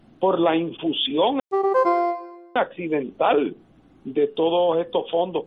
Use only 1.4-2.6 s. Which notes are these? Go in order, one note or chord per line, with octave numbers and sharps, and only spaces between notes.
G4
G4
C5
F4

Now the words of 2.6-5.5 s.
accidental de todos estos fondos